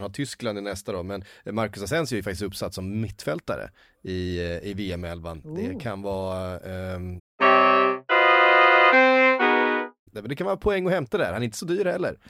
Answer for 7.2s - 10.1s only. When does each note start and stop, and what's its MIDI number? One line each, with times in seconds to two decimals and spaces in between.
7.41 7.92 48
7.41 7.92 55
7.41 7.92 67
7.41 7.92 73
7.41 7.92 75
7.41 7.92 76
8.10 8.92 65
8.10 8.92 66
8.10 8.92 71
8.10 8.92 72
8.10 8.92 75
8.92 9.32 60
8.92 9.32 72
9.40 9.82 59
9.40 9.82 63
9.40 9.82 66
9.40 9.82 68
9.40 9.82 70
9.40 9.82 71